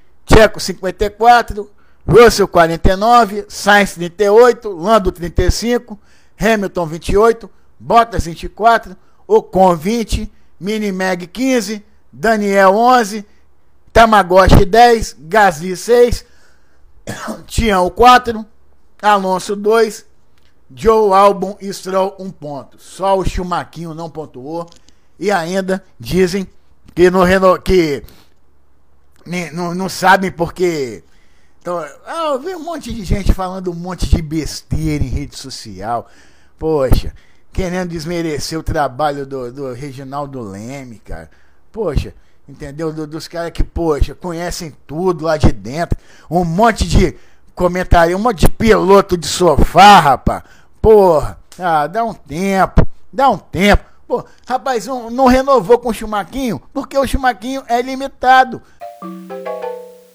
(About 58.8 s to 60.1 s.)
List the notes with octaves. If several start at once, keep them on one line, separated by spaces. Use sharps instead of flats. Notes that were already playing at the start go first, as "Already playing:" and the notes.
D5 F5
F#3 E4
G4 C5 G5
B4 C5 D#5 E5 G#5 C#6
A#4 B4 G5 A5